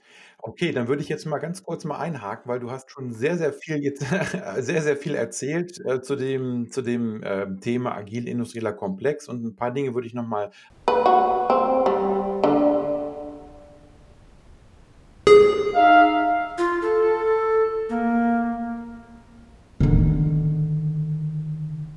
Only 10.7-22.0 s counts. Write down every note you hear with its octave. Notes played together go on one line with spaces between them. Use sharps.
B4
F#4
C4
G3
D3
G#4
D#4 E5 F5
F4
A4
A#3
D3 D#3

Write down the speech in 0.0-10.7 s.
Okay, dann würde ich jetzt mal ganz kurz mal einhaken, weil du hast schon sehr, sehr viel jetzt sehr, sehr viel erzählt äh, zu dem, zu dem äh, Thema agil industrieller Komplex und ein paar Dinge würde ich noch mal